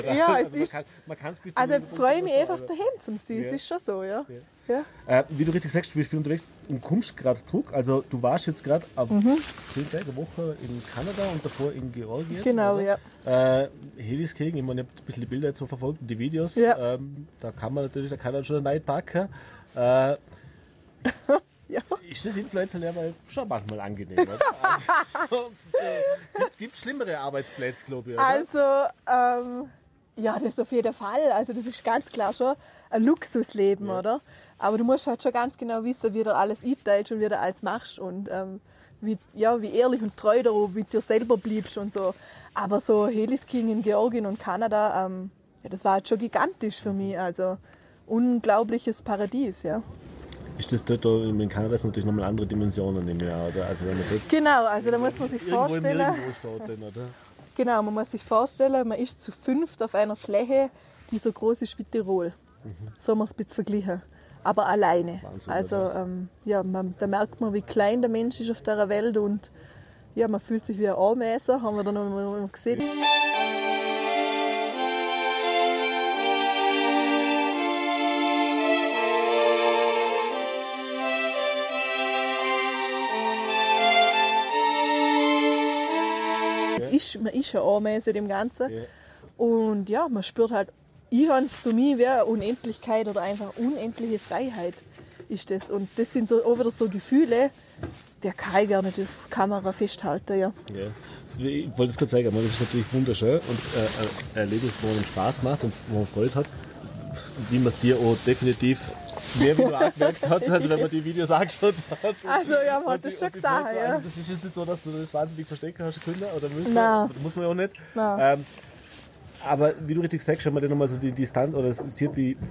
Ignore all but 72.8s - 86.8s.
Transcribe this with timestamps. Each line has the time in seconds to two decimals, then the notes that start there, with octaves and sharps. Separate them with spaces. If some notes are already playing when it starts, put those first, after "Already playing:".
Already playing: D4 G4
73.01 A5
73.36 A3 D4 G4 G5
74.05 F5
74.75 C4 F4 A4 G5
75.09 G5
75.44 F5
75.79 G5
76.14 A#3 D4 G4
76.84 A#5
77.19 A5
77.53 D4 F4 A4 F5
78.59 E5
78.93 A#3 F4 A4 E5
79.28 D5
79.98 C5
80.33 C4 G4 D5
81.02 E5
81.38 D5
81.72 C4 G4 E5
82.41 C6
82.76 A#5
83.12 A3 C4 G4
83.47 A5
83.81 F5
84.15 A5
84.51 D4 A4 A#5
85.20 C6
85.55 A#5
85.90 A3 E4 A4